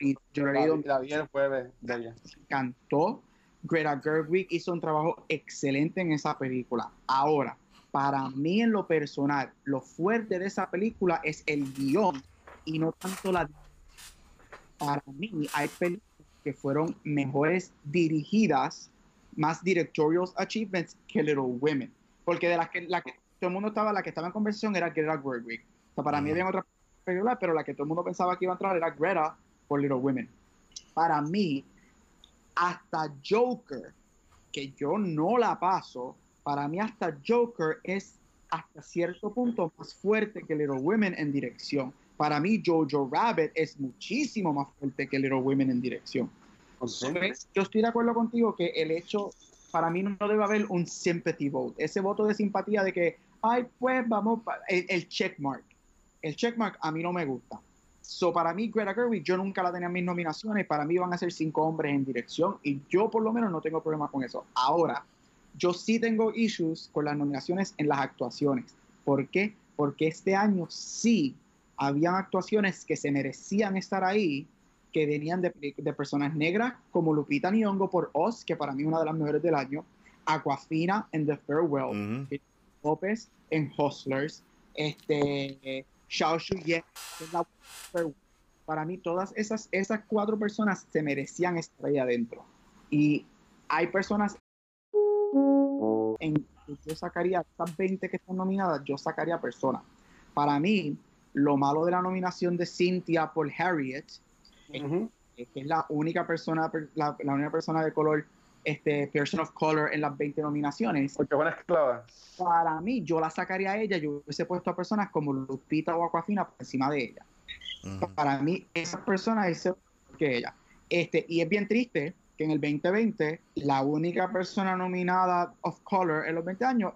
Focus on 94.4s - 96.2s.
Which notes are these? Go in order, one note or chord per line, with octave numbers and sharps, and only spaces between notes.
G#4
C#4
A2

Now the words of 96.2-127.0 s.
en yo sacaría, estas 20 que están nominadas, yo sacaría personas. Para mí, lo malo de la nominación de Cynthia por Harriet es, que es la única persona, la, única persona de color, este, person of color en las 20 nominaciones. Porque buena esclava. Para mí, yo la sacaría a ella, yo hubiese puesto a personas como Lupita o Aquafina por encima de ella. Para mí, esa persona es que ella. Este, y es bien triste que en el 2020 la única persona nominada of color en los 20 años